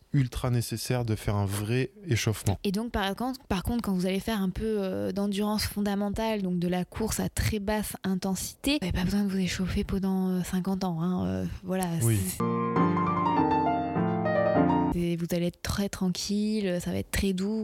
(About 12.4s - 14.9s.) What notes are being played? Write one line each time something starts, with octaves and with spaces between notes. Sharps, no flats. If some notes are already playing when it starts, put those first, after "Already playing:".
Already playing: A#2 F3 C6 D6
G2 D3 F3 C6
C6
D6
C6
A#5
F2 D#3 A5
A5
F5
A2 F3
D#5
D5
D#5
F2 D3 F3 F5
A#5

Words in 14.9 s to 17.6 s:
vous allez être très tranquille, ça va être très doux.